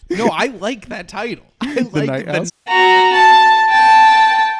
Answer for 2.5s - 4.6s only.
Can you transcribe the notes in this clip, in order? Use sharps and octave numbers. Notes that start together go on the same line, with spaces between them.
F#4 A#5
A5
G5 A5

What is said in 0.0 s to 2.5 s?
No, I like that title. I like Night the House?